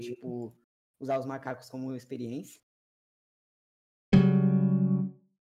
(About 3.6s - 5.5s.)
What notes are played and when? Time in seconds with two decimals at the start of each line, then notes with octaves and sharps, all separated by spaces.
4.13 C#3 F#3 G3